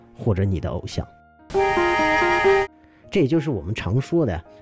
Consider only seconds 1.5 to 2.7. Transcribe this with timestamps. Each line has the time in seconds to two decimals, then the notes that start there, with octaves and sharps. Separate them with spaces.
1.54 G4 G#4 D#5 G5 A#5
1.77 F4
1.99 D#4
2.21 F4
2.44 G4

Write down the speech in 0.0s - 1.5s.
或者你的偶像，